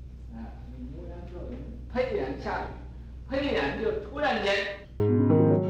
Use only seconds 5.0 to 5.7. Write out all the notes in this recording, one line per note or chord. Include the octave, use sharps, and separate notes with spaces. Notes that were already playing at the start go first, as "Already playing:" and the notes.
Already playing: G#2 G#3
B2
C#3
D#3
F3
F#3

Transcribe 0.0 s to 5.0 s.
啊，悠然作云，沛然下雨，沛然就突然间